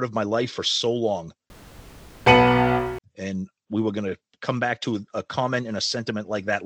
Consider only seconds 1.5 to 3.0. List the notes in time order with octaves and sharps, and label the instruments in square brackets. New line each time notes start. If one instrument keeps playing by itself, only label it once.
[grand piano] B1 B3 A5 C#7 D#7 F#7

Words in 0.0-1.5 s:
of my life for so long.